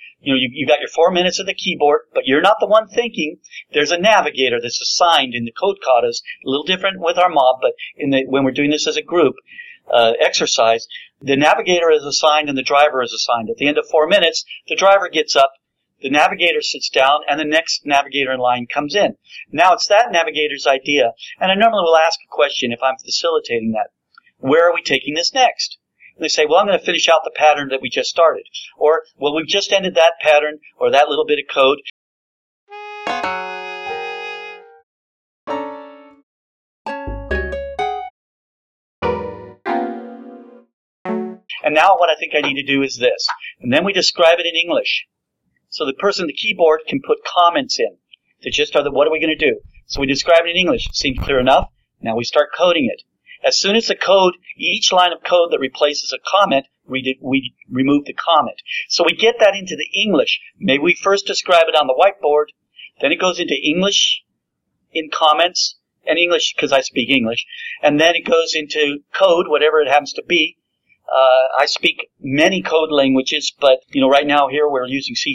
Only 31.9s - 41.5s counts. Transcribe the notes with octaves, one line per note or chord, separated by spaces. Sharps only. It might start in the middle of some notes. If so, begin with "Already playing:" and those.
G#4
B3 C#5 F5 C6
F#3 E6 F#6 C#7
A#4 G5
C#4 D4 A4 A#5
C#4 C#5 A5
G#1
C#2 G3 F#4 C#5 D#5 G#5
C#5
G#4 F#5 G5
E2 G#2 F#3 A#4 B4 D5
A#3 B3 C#4 F4 G4
F#3 A3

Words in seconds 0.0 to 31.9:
you know, you, you got your four minutes of the keyboard, but you're not the one thinking. There's a navigator that's assigned in the code katas. A little different with our mob, but in the when we're doing this as a group uh, exercise, the navigator is assigned and the driver is assigned. At the end of four minutes, the driver gets up the navigator sits down and the next navigator in line comes in. Now it's that navigator's idea. And I normally will ask a question if I'm facilitating that. Where are we taking this next? And they say, well, I'm going to finish out the pattern that we just started. Or, well, we've just ended that pattern or that little bit of code.